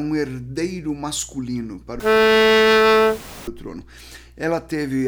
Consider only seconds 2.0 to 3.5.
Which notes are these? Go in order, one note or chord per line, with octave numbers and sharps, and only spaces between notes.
A3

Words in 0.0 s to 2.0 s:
um herdeiro masculino para